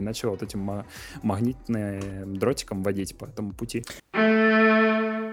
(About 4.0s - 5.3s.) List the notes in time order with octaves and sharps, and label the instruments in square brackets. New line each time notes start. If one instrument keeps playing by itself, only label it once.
[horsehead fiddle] A3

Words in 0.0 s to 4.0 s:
И начала вот этим ма- магнитным дротиком водить по этому пути.